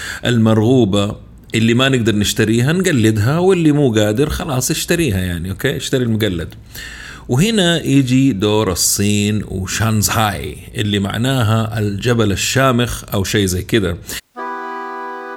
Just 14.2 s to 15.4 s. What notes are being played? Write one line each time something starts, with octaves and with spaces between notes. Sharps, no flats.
B3 E4 G4 B4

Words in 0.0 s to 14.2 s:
المرغوبة اللي ما نقدر نشتريها نقلدها واللي مو قادر خلاص اشتريها يعني okay؟ اشتري المقلد. وهنا يجي دور الصين وشانزهاي اللي معناها الجبل الشامخ أو شيء زي كده